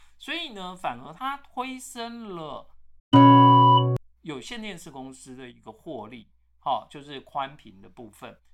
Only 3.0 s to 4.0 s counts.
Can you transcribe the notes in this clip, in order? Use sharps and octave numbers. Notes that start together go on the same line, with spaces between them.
B2 C#4 C#5 B5